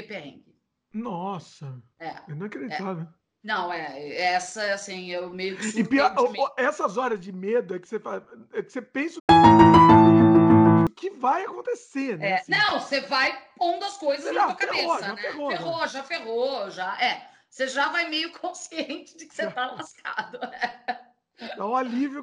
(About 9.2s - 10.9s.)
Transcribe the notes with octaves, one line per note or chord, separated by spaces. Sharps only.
E3 G#5
A2 A#5
E3 A#5
E3 B5
A2 A5
E3
A2
E3
A2
E3